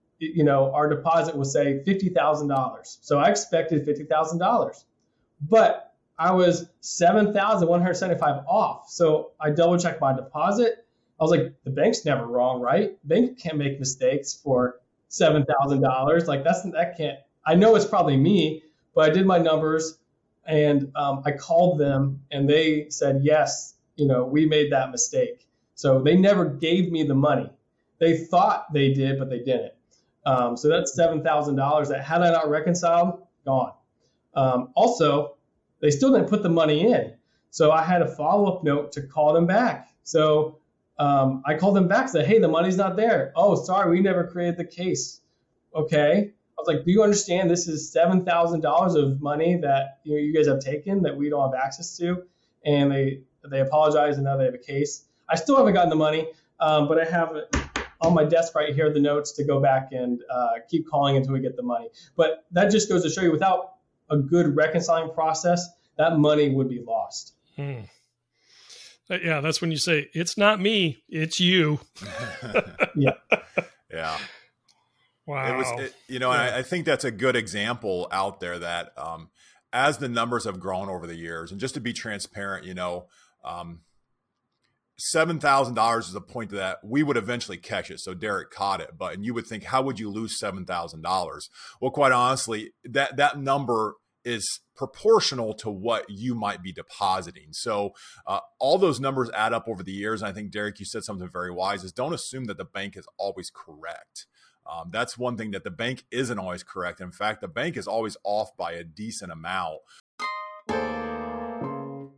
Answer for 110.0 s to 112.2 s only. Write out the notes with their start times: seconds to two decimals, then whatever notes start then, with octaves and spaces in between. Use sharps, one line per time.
110.19 D#5 C6 D#6
110.69 D#2 A3 A#3 G#4 A4 B4 C5 D5
111.61 C#3 C6